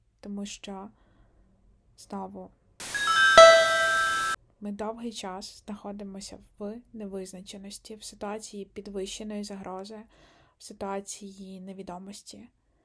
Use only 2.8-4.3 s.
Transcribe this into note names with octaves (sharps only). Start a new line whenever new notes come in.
G#6
E6
G6
E5 G6